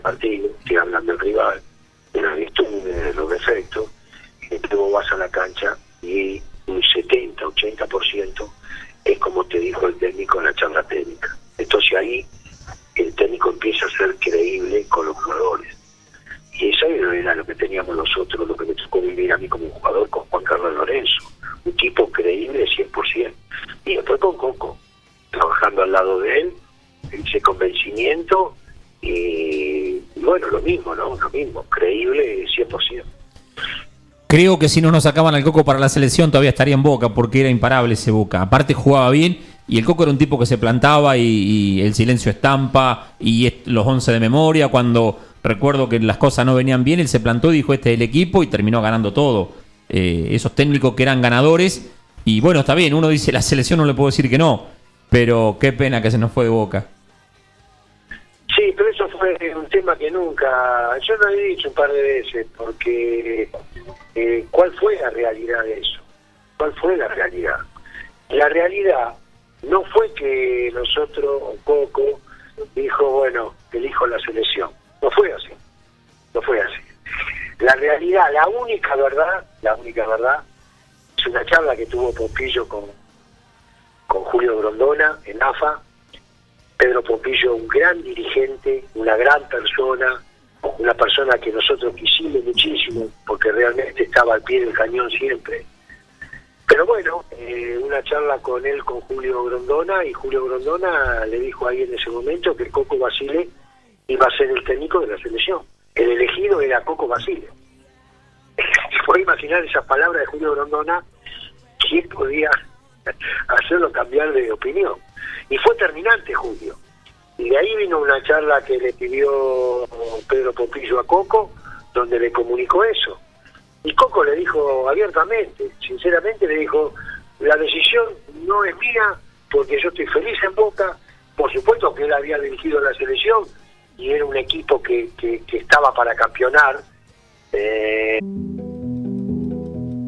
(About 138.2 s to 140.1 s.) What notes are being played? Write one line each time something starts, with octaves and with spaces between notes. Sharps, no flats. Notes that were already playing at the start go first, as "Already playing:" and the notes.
Already playing: G3
E2
B3
B2
G3
E2
B3
B2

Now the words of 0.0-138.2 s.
partido, te hablan del rival, de las virtudes, de los defectos, y luego vas a la cancha y un 70, 80% es como te dijo el técnico en la charla técnica. Entonces ahí el técnico empieza a ser creíble con los jugadores. Y eso era lo que teníamos nosotros, lo que me tocó vivir a mí como jugador con Juan Carlos Lorenzo. Un tipo creíble 100%. Y después con Coco, trabajando al lado de él, ese convencimiento y, bueno, lo mismo, ¿no? Lo mismo, creíble 100%. Creo que si no nos sacaban al Coco para la selección todavía estaría en Boca porque era imparable ese Boca. Aparte jugaba bien y el Coco era un tipo que se plantaba y, el silencio estampa y los 11 de memoria. Cuando recuerdo que las cosas no venían bien, él se plantó y dijo este es el equipo y terminó ganando todo. Eh, esos técnicos que eran ganadores y bueno, está bien, uno dice la selección no le puedo decir que no, pero qué pena que se nos fue de Boca. Sí, pero eso fue un tema que nunca, yo lo he dicho un par de veces, porque eh, ¿cuál fue la realidad de eso? ¿Cuál fue la realidad? La realidad no fue que nosotros, o Coco, dijo, bueno, elijo la selección. La realidad, la única verdad, la única verdad, es una charla que tuvo Pompillo con, con Julio Grondona en AFA, Pedro Pompillo, un gran dirigente, una gran persona, una persona que nosotros quisimos muchísimo, porque realmente estaba al pie del cañón siempre. Pero bueno, eh, una charla con él, con Julio Grondona, y Julio Grondona le dijo ahí en ese momento que Coco Basile iba a ser el técnico de la selección. El elegido era Coco Basile. Se puede imaginar esas palabras de Julio Grondona, ¿quién podía hacerlo cambiar de opinión? Y fue terminante Julio. Y de ahí vino una charla que le pidió Pedro Popillo a Coco, donde le comunicó eso. Y Coco le dijo abiertamente, sinceramente le dijo, la decisión no es mía porque yo estoy feliz en Boca, por supuesto que él había dirigido la selección y era un equipo que, que, que estaba para campeonar eh,